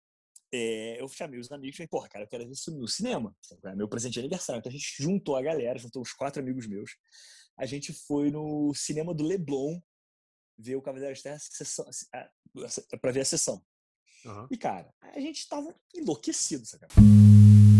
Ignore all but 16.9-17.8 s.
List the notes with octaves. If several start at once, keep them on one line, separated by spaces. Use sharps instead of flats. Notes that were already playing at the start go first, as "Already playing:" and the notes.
G#2